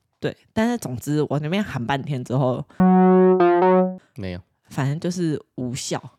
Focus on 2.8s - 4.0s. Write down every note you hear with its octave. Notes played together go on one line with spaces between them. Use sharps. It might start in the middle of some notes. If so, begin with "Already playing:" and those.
Already playing: F#3
F3
F#3